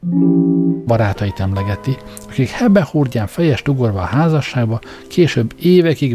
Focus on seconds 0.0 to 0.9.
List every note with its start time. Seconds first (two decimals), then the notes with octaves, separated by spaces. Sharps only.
0.03 F3
0.07 E3
0.12 C#4
0.17 E4
0.22 G4